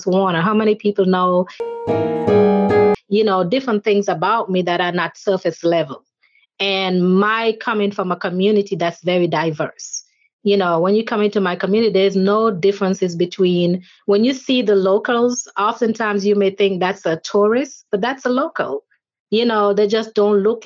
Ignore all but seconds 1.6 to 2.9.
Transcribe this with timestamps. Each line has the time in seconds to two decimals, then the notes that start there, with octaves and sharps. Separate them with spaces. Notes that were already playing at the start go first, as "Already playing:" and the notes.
Already playing: A#4
1.87 E3 A#3 D#4 A#4
2.27 G3 B3 D#4 G#4
2.69 G3 B3 D#4 G#4